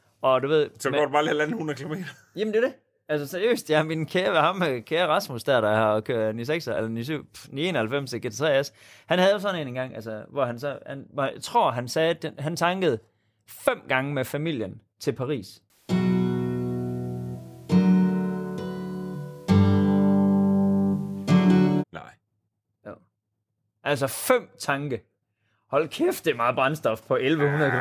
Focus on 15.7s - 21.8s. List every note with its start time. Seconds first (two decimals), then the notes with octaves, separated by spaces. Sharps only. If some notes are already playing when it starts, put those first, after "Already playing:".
15.89 E2 B2 F#3 F#4
17.69 D2 D3 F#3 A#4
18.58 B4
19.48 G2 D3 G3
21.28 E2 D3 F#3 D4
21.50 F#4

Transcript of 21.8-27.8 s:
Nej. Altså fem tanke. Hold kæft, det er meget brændstof på 1100 km.